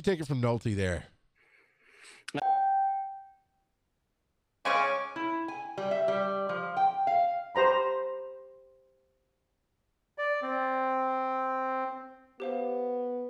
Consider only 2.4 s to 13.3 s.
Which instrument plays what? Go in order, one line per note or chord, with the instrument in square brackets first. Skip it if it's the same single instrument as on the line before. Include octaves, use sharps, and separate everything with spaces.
[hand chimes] G5
[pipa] C#3 G#3 C#4 [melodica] G#5 C#6 D6
[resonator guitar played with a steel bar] E4
G#5
G3
E5
G3
F3
G5
F5
[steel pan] G4 C5 A#5 B5
[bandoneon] D5
C4
[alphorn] B3 [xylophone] G4 C5 F5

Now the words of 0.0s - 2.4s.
take it from Nolte there? All